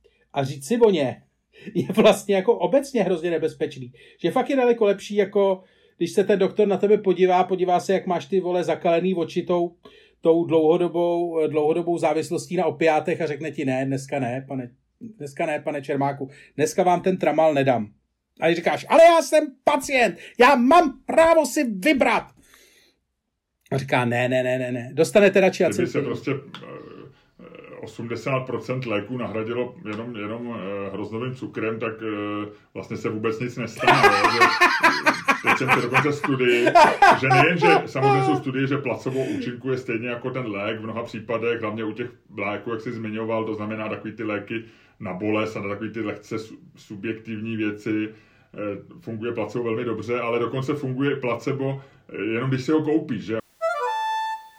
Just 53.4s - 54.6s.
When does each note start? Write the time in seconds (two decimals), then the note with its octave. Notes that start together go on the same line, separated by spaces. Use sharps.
53.62 E5
53.68 F5
53.74 D5
53.80 B4
53.86 A5